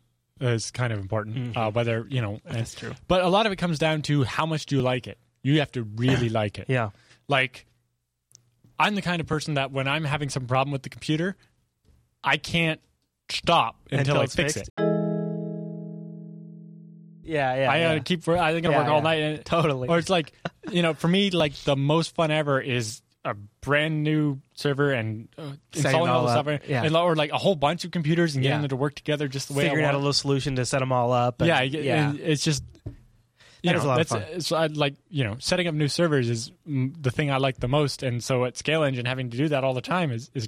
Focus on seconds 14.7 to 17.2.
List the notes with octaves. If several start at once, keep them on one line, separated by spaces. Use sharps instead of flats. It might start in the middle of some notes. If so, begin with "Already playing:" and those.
E3 G#3 E4 G#4 A4 D#5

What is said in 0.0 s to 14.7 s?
Is kind of important. Uh, whether you know, that's true. But a lot of it comes down to how much do you like it. You have to really like it. Yeah. Like, I'm the kind of person that when I'm having some problem with the computer, I can't stop until, Until I fix fixed?